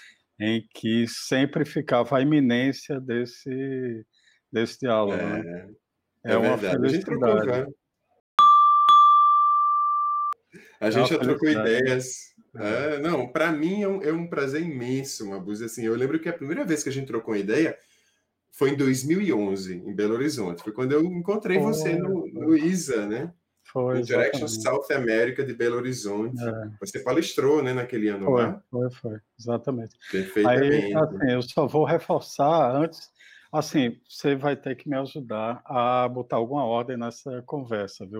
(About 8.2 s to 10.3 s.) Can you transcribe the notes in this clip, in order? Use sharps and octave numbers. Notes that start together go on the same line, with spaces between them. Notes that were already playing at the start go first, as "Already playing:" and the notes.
D6
D6